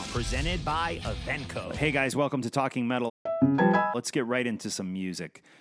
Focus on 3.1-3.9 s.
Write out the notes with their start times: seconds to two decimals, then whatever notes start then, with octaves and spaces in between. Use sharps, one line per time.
3.25 E5
3.42 C#3
3.58 F3 G3 B4 A5 G#6
3.73 D#5 G#5 B5 E6 G#6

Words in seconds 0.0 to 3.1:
Presented by Evenko. Hey guys, welcome to Talking Metal.